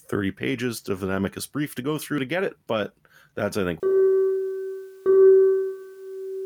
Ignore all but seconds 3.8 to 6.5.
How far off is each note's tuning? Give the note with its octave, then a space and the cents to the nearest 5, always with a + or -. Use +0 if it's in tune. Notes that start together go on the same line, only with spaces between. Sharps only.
G4 -40
G4 -40